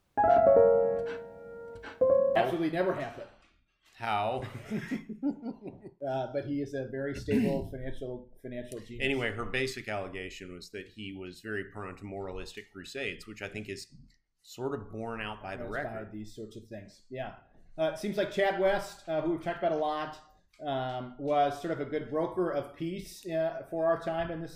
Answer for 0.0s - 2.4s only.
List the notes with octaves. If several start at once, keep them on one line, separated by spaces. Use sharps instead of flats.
G#5
E5
F5
E5
C#5
A#4
C5
C#5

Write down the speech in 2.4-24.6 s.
absolutely never happen. How? uh, but he is a very stable financial financial genius. Anyway, her basic allegation was that he was very prone to moralistic crusades, which I think is sort of borne out by the record. By these sorts of things, yeah. Uh, it seems like Chad West, uh, who we've talked about a lot, um, was sort of a good broker of peace uh, for our time in this